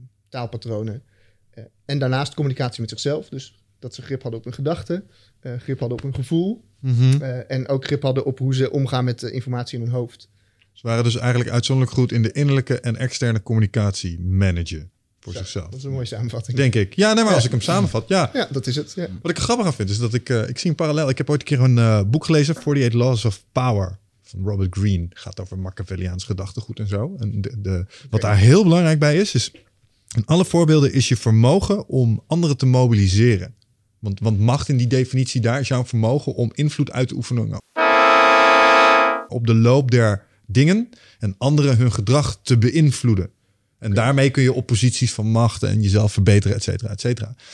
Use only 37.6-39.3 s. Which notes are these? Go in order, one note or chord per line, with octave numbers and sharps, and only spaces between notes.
A#3 C4 C#4 E4 A4 D#6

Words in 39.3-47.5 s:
op de loop der dingen en anderen hun gedrag te beïnvloeden. En daarmee kun je op posities van macht en jezelf verbeteren, et cetera, et cetera.